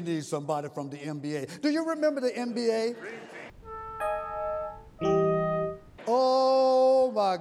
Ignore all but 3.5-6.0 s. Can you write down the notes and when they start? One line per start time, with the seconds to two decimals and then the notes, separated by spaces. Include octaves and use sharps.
3.65 A4
4.00 D#5 G#5
5.01 E3 G3 G4 D#5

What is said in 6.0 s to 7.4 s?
Oh my